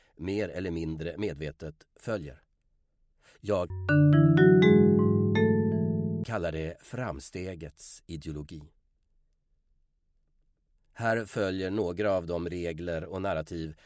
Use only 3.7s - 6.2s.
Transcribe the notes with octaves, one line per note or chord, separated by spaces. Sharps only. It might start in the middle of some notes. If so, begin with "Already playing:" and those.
Already playing: F#2
D3 D4
E3 E4
D3
F#3 F#4
G#2 G#3 G#4
G#2
E3 A3 A4
E3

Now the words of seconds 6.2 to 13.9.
kallar det framstegets ideologi. Här följer några av de regler och narrativ